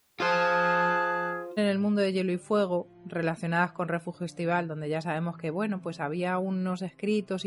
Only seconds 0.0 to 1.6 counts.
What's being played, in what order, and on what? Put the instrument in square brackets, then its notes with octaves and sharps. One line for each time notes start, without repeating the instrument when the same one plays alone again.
[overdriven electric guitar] F4 C5 [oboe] G#4 [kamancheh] A5 F#6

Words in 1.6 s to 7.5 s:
en el mundo de hielo y fuego, relacionadas con refugio estival, donde ya sabemos que, bueno, pues había unos escritos